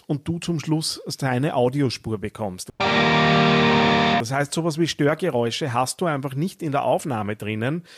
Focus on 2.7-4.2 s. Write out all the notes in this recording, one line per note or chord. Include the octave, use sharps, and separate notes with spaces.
G3 A#3